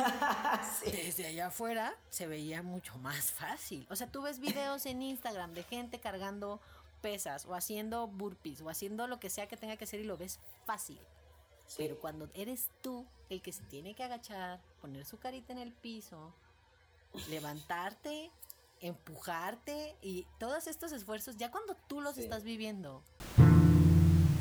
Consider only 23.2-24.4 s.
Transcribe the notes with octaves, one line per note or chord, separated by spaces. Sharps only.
F2 A#2 D3 E3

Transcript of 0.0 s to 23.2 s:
Desde allá afuera se veía mucho más fácil. O sea tú ves videos en Instagram de gente cargando pesas o haciendo burpees o haciendo lo que sea que tenga que hacer y lo ves fácil. Pero cuando eres tú el que se tiene que agachar, poner su carita en el piso, levantarte, empujarte y todos estos esfuerzos, ya cuando tú los estás viviendo,